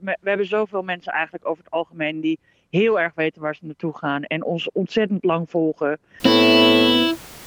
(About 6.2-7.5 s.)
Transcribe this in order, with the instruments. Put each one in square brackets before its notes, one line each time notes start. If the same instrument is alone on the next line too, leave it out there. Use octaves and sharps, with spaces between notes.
[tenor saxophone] A2 [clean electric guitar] B3 C4 [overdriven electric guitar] E4